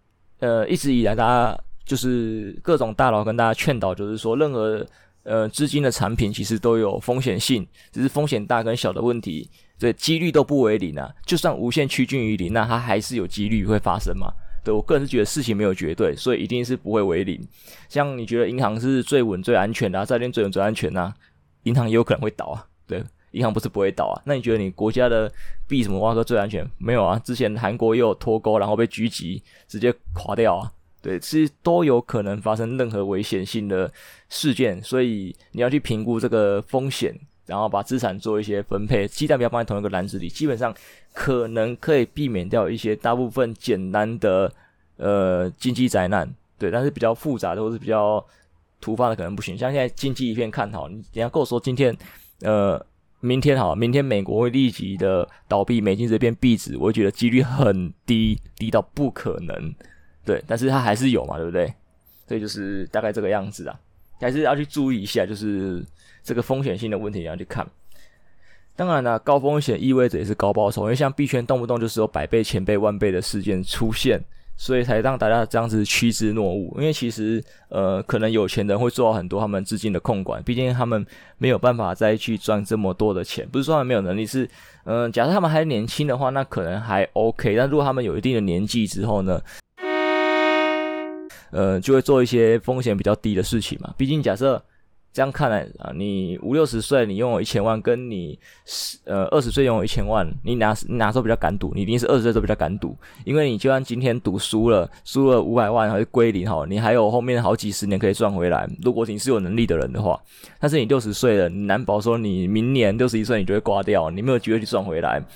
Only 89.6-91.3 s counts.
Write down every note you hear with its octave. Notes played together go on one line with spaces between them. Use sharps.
D#4 F#4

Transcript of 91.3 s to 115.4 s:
呃，就会做一些风险比较低的事情嘛。毕竟假设。这样看来啊，你五六十岁，你拥有一千万，跟你十呃二十岁拥有一千万，你哪你哪时候比较敢赌？你一定是二十岁时候比较敢赌，因为你就算今天赌输了，输了五百万还是归零哈，你还有后面好几十年可以赚回来。如果你是有能力的人的话，但是你六十岁了，你难保说你明年六十一岁你就会挂掉，你没有机会去赚回来。